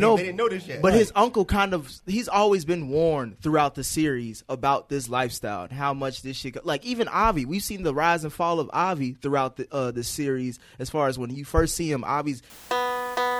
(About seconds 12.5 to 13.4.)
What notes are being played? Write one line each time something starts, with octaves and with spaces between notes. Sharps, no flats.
B3
B3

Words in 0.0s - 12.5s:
No, they didn't know this yet. But Right. his uncle kind of he's always been warned throughout the series about this lifestyle and how much this shit go- like even Avi, we've seen the rise and fall of Avi throughout the uh the series as far as when you first see him, Avi's